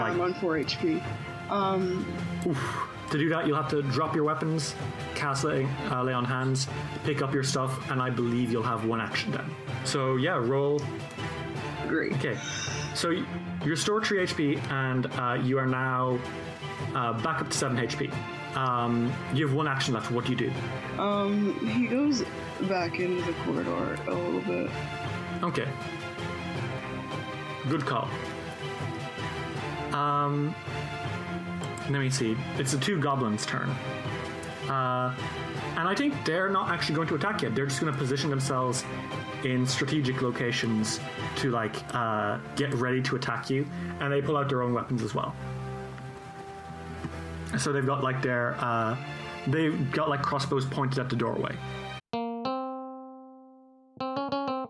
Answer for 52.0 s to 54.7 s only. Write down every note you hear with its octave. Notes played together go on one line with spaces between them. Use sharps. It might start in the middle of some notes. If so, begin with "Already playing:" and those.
A#3
C4
C4
C#4
C#4
C4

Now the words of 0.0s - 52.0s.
like, I'm on 4 HP. Um. To do that, you'll have to drop your weapons, cast lay, uh, lay on hands, pick up your stuff, and I believe you'll have one action then. So yeah, roll. Great. Okay, so you're stored three HP, and uh, you are now uh, back up to seven HP. Um, you have one action left. What do you do? Um. He goes back into the corridor a little bit. Okay. Good call. Um, let me see. It's the two goblins' turn. Uh, and I think they're not actually going to attack yet. They're just going to position themselves in strategic locations to like uh, get ready to attack you, and they pull out their own weapons as well. So they've got like their uh, they've got like crossbows pointed at the doorway.